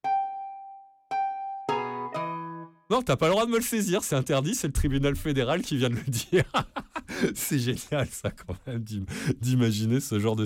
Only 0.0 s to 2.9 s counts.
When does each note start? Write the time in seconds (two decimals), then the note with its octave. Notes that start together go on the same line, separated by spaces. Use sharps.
0.04 G5
1.11 G5
1.69 B2 B3 G#4 G#5 A#5
2.14 E3 D#5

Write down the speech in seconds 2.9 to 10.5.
non, t'as pas le droit de me le saisir, c'est interdit, c'est le tribunal fédéral qui vient de le dire. c'est génial, ça, quand même, d'im- d'imaginer ce genre de